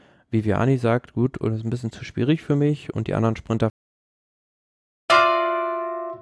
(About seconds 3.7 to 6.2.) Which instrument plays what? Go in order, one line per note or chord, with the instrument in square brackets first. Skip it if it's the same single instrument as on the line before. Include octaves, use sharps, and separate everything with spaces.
[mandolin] F4 F#4 D5 [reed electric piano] E5 C6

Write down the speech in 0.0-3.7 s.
Viviani sagt, gut, oder ist ein bisschen zu schwierig für mich und die anderen Sprinter